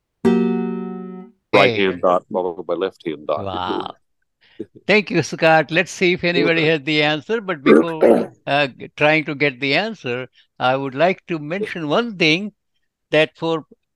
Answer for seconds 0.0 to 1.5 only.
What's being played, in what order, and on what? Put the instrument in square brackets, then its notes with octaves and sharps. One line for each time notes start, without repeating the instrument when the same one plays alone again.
[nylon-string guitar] F#3 G4 [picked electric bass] A#3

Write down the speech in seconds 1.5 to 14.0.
right hand dot followed by left hand dot. Wow. Thank you, Scott. Let's see if anybody has the answer. But before uh, trying to get the answer, I would like to mention one thing that for